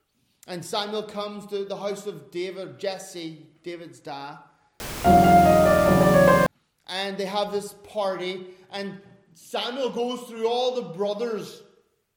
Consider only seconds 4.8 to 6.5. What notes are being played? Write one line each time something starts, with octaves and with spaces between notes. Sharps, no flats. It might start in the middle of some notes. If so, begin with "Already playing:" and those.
E1 E2 C#3 F#3 F5
F5
D#5
D5
E2 C#3 F#3 D5
D5
C#5
C5